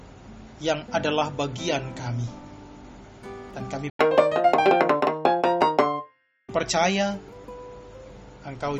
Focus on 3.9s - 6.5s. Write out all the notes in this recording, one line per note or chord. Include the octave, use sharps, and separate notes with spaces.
D#3 A#4
C5
D#3 D5
D#5
F3
F5
D#3 G5
G3
F3
D#3
D3
D3
D#3
F3 G#5
F3 A#5
D#3 A#5
D3 C6